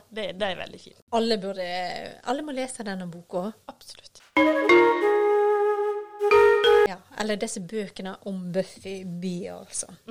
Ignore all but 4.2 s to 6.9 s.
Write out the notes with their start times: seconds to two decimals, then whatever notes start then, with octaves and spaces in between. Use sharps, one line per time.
4.37 D#4 C#5
4.45 D#5
4.55 C#5
4.63 G#4
4.69 F4 A#4
5.01 G#4
6.21 G#4
6.31 G#4 A#4
6.64 G#4 A#4